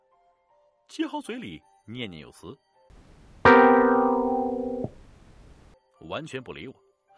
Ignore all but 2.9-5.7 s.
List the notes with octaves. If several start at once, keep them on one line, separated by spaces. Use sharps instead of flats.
B3 C4 G4 A#4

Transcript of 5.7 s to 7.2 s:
完全不理我。